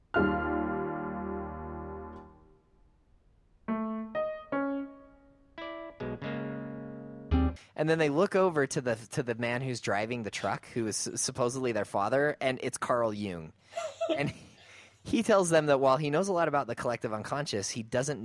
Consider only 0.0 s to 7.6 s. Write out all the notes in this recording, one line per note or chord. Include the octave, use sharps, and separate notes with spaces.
D#2 G3 F4 F6
A3
D#5
C#4
E4 D5
B1 B2 G#3
C#3 G#3 A#3
D#2 G3 C4 G#4 D5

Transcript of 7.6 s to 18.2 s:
And then they look over to the to the man who's driving the truck, who is supposedly their father, and it's Carl Jung. and he tells them that while he knows a lot about the collective unconscious, he doesn't